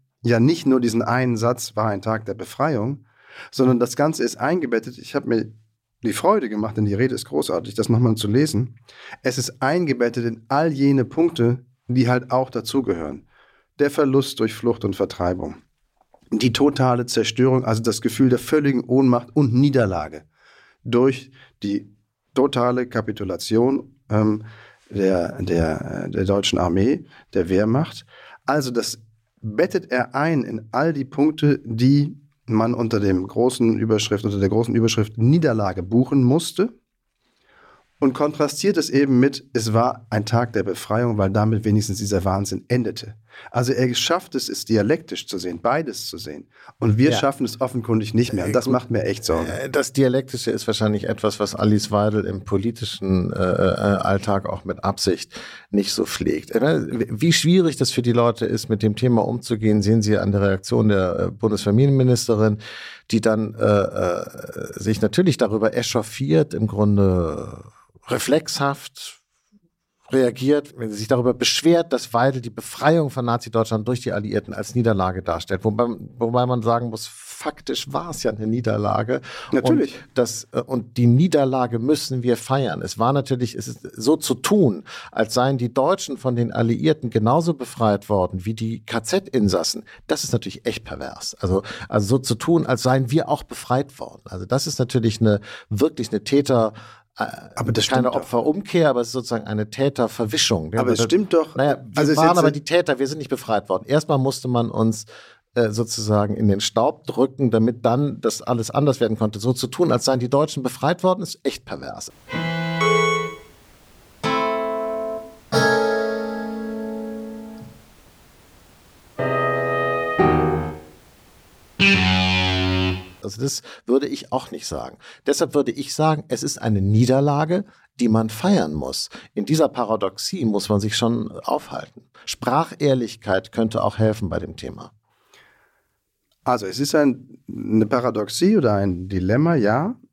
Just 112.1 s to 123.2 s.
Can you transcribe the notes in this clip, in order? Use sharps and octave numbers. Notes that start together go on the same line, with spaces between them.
E3 B4 C5
G#4 A4 C#6
A3 C4 E4
A3 C#4 A#4 D#5 E5 G#5
E2 C3 D#5
E1 D#2 A#3 F#4 G4
G3
F#2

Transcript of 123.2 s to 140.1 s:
Also das würde ich auch nicht sagen. Deshalb würde ich sagen, es ist eine Niederlage, die man feiern muss. In dieser Paradoxie muss man sich schon aufhalten. Sprachehrlichkeit könnte auch helfen bei dem Thema. Also es ist ein, eine Paradoxie oder ein Dilemma, ja.